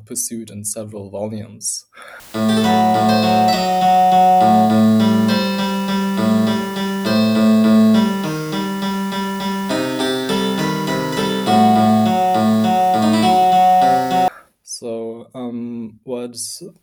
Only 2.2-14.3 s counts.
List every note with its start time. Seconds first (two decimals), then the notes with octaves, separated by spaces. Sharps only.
2.34 A2
2.49 G4
2.57 A4
2.64 F#3 B4
2.94 A2
3.09 C5
3.23 F#3
3.48 E5
3.53 F#3 D#5
3.81 F#3
4.12 F#3
4.41 A2
4.70 A2
5.00 G3
5.29 G3 C5
5.59 G3
5.88 G3
6.18 A2
6.47 G3
6.76 G3
7.05 A2 C5
7.35 A2
7.64 A2
7.94 G3
8.24 D#3
8.52 G3
8.82 G3
9.12 G3
9.40 G3
9.70 C3 D#4
9.99 C3 G4
10.29 G3 A4
10.58 D#3 B4
10.87 C3 B4
11.13 B4
11.17 G3 A4
11.46 A2 F#4
11.76 A2
12.06 F#3
12.35 A2
12.64 F#3
12.94 A2
13.02 D#4
13.13 E4
13.23 F#3 F#4
13.52 F#3
13.82 C3
14.11 F#3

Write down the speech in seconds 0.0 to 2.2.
pursued in several volumes.